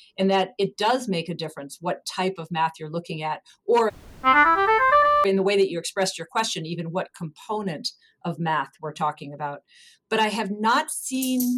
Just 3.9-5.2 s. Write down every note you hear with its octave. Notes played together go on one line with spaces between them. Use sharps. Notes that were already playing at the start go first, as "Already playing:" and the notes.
C4
D4
E4
G4
A4
C5
D5
D5